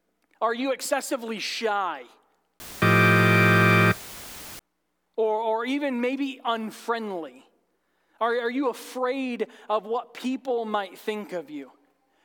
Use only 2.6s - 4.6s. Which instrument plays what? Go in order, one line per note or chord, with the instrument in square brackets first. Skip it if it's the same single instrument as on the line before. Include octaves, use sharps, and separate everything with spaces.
[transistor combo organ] A2 F3 G4 D#5 D6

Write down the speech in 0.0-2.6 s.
Are you excessively shy